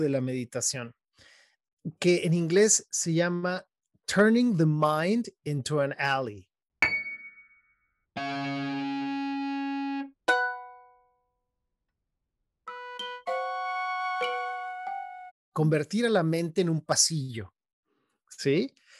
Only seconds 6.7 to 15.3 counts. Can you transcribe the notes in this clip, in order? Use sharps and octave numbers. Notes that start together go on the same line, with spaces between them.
C#7
C#4 F5
B4 F#5
B4 E6
B4 G7
C5 F5 F#5 C#6
B4 D7 F#7
G5